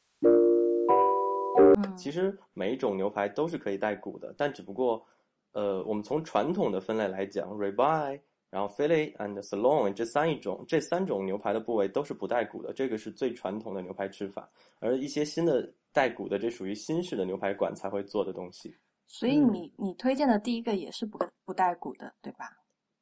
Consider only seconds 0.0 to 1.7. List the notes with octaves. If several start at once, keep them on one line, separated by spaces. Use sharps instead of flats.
D4 F4 A#4 D5
G4 B4 D5 F#5 B5
D4 G4 A#4 C#5 F#5